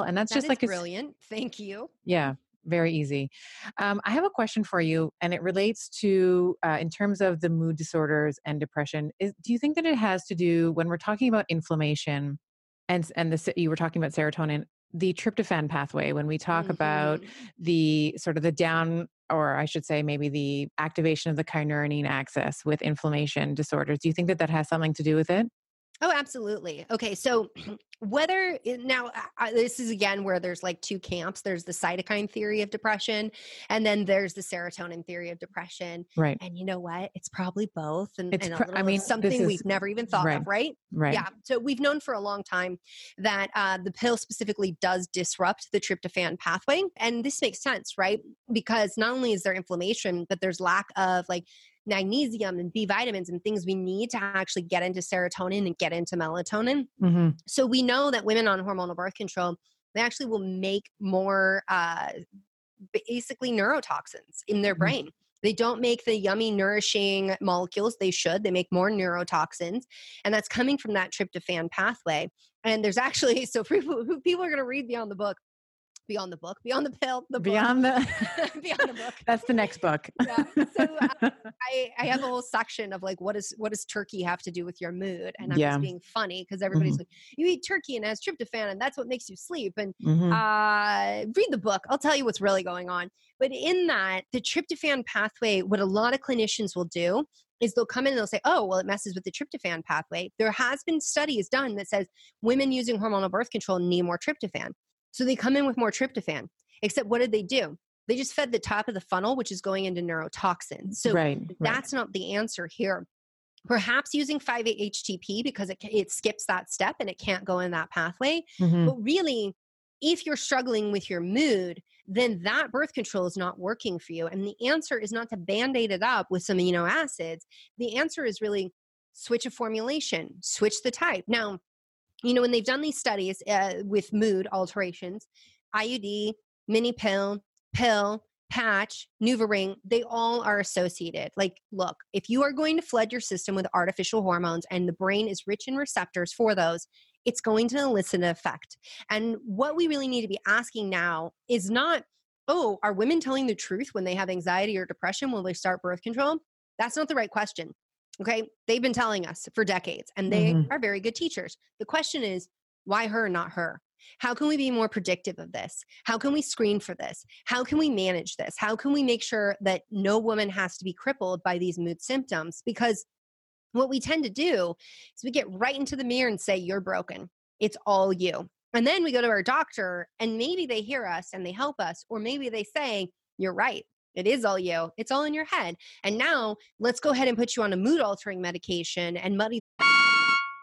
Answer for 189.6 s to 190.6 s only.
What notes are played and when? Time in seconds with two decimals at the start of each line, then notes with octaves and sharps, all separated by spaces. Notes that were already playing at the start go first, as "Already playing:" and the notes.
189.81 C#6 F6